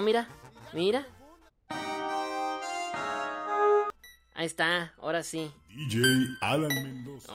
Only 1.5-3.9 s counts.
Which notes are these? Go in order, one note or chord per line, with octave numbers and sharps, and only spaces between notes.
D#4 G4 F#5 G5
C5 G5
F4 F5
D#4 G#4 C#5 E5 F5
G#3 G#4